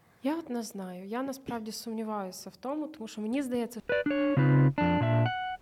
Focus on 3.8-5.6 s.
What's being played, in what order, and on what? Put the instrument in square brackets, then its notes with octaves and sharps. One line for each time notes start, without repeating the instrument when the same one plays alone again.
[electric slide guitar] B4 D5
D4 C#5
C#3 C4 D#4 F4 B4
F2 D4
A#2 D4 E5
F#5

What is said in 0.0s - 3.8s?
Я от не знаю. Я насправді сумніваюся в тому, тому що мені здається,